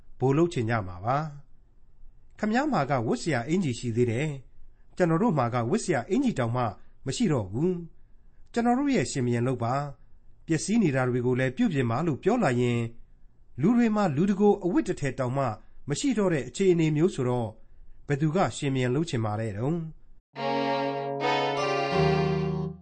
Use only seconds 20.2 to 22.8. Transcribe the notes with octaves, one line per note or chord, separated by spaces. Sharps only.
C#3 A#3 C#4
B3 D#4 A4
F4 G4 D5
D#2 F#3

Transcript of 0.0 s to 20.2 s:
ဘိုးလုံးချင်ကြမှာပါခမည်းမာကဝတ်စရာအင်ကြီးရှိသေးတယ်ကျွန်တော်တို့မှာကဝစ်စရာအင်ကြီးတောင်မှမရှိတော့ဘူးကျွန်တော်တို့ရဲ့ရှင်မြန်လုပ်ပါပျက်စီးနေတာတွေကိုလည်းပြုပြင်ပါလို့ပြောလာရင်လူတွေမှာလူတကိုအဝတ်တထည်တောင်မှမရှိတော့တဲ့အခြေအနေမျိုးဆိုတော့ဘသူကရှင်မြန်လုပ်ချင်ပါတဲ့တုံး